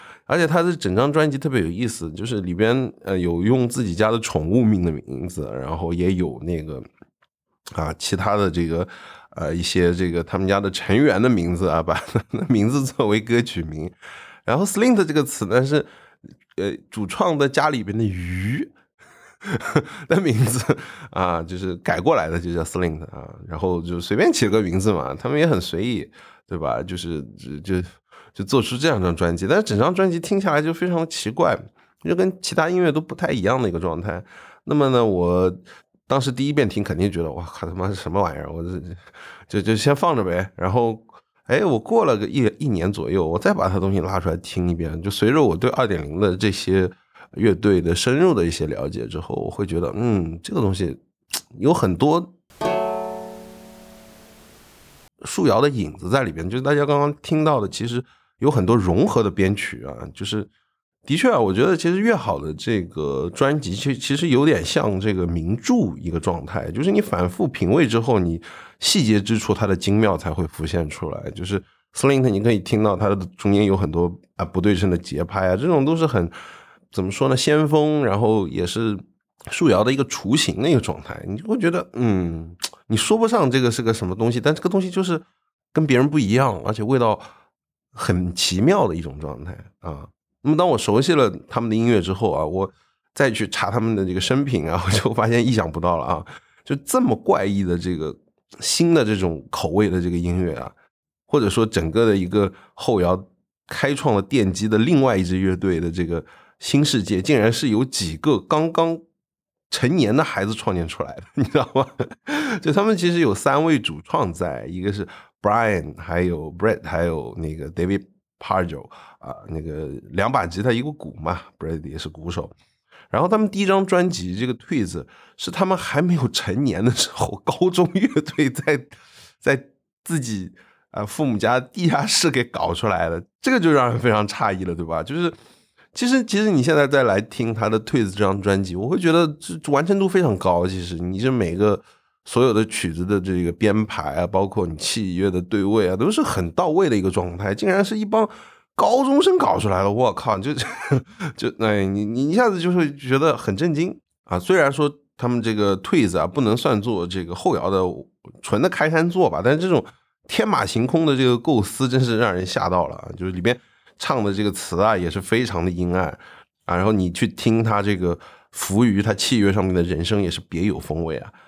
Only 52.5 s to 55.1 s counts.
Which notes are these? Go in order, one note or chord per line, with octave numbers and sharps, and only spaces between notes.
F#3 A3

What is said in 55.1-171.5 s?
树摇的影子在里边。就是大家刚刚听到的，其实有很多融合的编曲啊。就是的确啊，我觉得其实越好的这个专辑，其其实有点像这个名著一个状态。就是你反复品味之后，你细节之处它的精妙才会浮现出来。就是 Slint 你可以听到它的中间有很多啊不对称的节拍啊，这种都是很 怎么说呢，先锋，然后也是树摇的一个雏形的一个状态，你就会觉得，嗯，你说不上这个是个什么东西，但这个东西就是跟别人不一样，而且味道很奇妙的一种状态啊。那么当我熟悉了他们的音乐之后啊，我再去查他们的这个生平啊， 我就发现意想不到了啊，就这么怪异的这个新的这种口味的这个音乐啊。或者说，整个的一个后摇开创了奠基的另外一支乐队的这个新世界，竟然是有几个刚刚成年的孩子创建出来的，你知道吗？就他们其实有三位主创在，一个是 Brian，还有 Brett，还有那个 David Parjo 啊，那个两把吉他一个鼓嘛，Brett 也是鼓手。然后他们第一张专辑这个 Twins 是他们还没有成年的时候，高中乐队在在自己。啊，父母家地下室给搞出来的，这个就让人非常诧异了，对吧？就是，其实，其实你现在再来听他的《Twist》这张专辑，我会觉得这完成度非常高。其实，你这每个所有的曲子的这个编排啊，包括你器乐的对位啊，都是很到位的一个状态。竟然是一帮高中生搞出来了，我靠！就就哎，你你一下子就会觉得很震惊啊。虽然说他们这个《Twist》啊，不能算作这个后摇的 纯的开山作吧，但是这种。天马行空的这个构思真是让人吓到了！就是里边唱的这个词啊，也是非常的阴暗啊。然后你去听他这个浮于他器乐上面的人声，也是别有风味啊。